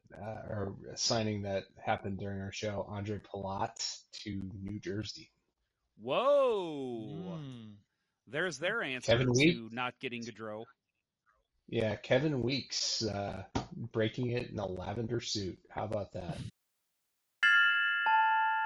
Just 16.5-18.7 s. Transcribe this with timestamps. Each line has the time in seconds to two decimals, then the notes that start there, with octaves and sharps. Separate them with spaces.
17.43 F6 G#6 A6 C7 E7 F#7
18.06 A5